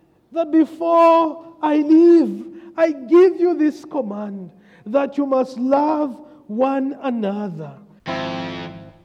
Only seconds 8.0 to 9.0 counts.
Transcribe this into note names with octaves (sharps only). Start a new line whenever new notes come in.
G#1 F2 C4 E4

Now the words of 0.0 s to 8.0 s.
that before I leave, I give you this command that you must love one another